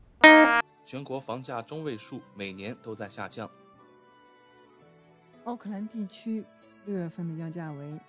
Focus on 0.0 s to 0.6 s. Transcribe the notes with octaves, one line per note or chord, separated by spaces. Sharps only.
A#3 D#4